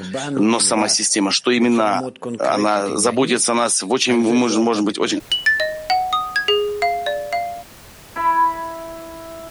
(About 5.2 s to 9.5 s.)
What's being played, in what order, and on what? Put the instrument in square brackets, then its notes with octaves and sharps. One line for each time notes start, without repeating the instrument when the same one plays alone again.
[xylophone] F#7
A6
D#5
F#5
D#6
G#6
G#4
F5
D5
F5
[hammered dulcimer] E4 B5